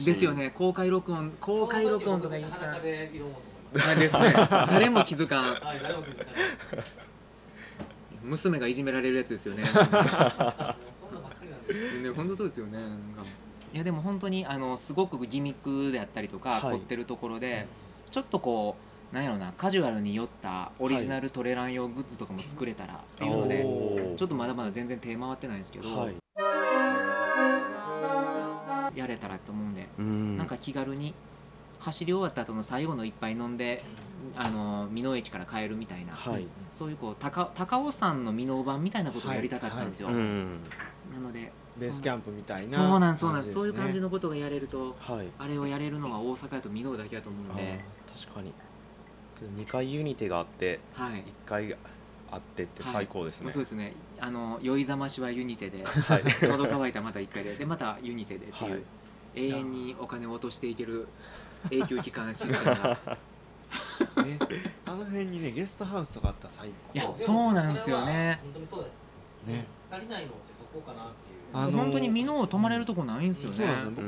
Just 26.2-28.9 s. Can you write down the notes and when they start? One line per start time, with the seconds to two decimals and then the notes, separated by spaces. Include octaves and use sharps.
26.37 G3 D#5
26.50 D#4 C#5
26.62 C5
26.71 C4 C#5
26.86 G2
27.03 G3
27.19 D#4
27.35 C4
27.52 G2
27.68 G#3
27.85 D#3
28.01 C#4
28.18 D#3
28.34 G#3
28.50 D#3
28.66 C#4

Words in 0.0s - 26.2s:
ですよね。公開録音公開録音とか言いいますあですね。誰も気づかん。はい誰も気づかない。娘がいじめられるやつですよね。そんなばっかりなんですね本当そうですよね。なんか。いやでも本当にあのすごくギミックであったりとか、はい。凝ってるところでちょっとこうなんやろなカジュアルに酔ったオリジナルトレラン用グッズとかも作れたらっていうので、おー。ちょっとまだまだ全然手回ってないんですけど、はい。